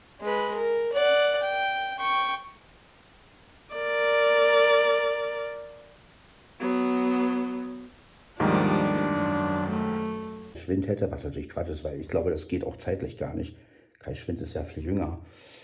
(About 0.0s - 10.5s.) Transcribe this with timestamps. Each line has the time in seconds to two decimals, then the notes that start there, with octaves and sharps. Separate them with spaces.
0.21 G#3 B4
0.54 A#4
0.92 D5 F#5
1.43 G5
1.99 G5 C#6
3.75 A#4 D5
6.60 F#3 B3
8.40 D#2 G#2 D#3 F3 G3 A3 D4
9.11 F#2
9.69 A3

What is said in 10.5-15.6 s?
Schwind hätte, was natürlich Quatsch ist, weil ich glaube, das geht auch zeitlich gar nicht. Kai Schwind ist ja viel jünger.